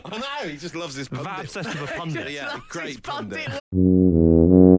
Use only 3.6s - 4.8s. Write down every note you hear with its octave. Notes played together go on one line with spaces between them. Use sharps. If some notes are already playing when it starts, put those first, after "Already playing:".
F#2
E2
F#2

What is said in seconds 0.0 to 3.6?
I know, he just loves his pundit. That obsessed with a pundit. yeah, loves great his pundit pundit.